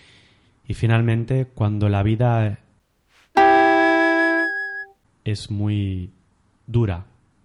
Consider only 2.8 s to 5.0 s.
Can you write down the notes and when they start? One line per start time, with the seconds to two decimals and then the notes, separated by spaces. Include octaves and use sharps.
3.37 E4 G4 G#6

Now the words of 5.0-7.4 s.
es muy dura,